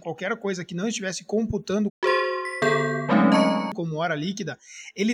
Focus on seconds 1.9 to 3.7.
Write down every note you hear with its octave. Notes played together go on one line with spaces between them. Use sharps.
F#4 G#4 C5 C6
B6
D3 B3 G#4 A4 G6
F#3 G#3 A3 C4 C#4 D#4
D#5 A5 A#5 C#6 C#7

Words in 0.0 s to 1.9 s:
qualquer coisa que não estivesse computando